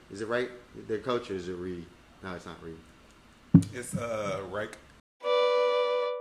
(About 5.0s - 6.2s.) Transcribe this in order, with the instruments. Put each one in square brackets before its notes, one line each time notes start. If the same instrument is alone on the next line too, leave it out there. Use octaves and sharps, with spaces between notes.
[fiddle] B4 D5